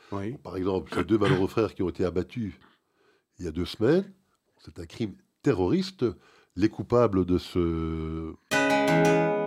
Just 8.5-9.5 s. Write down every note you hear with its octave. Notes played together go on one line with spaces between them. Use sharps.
C#3 B4 D#5
G#3
E2
B3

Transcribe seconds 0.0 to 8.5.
Oui. Par exemple, ces deux malheureux frères qui ont été abattus il y a deux semaines, c'est un crime terroriste. Les coupables de ce